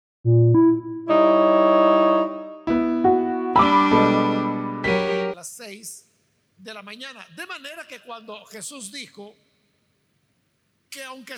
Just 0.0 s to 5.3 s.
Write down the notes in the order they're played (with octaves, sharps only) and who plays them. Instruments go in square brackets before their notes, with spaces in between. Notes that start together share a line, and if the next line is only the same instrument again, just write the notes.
[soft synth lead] A#2
E4
[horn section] G3 D#4 E4 C#5
[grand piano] B3 E4
[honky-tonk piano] F#4
[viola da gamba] G3 D4 [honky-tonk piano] B5 D6 [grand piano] E6
[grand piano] B2 G#3 A4
[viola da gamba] F#3 G4 A#4 [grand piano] B6 D#7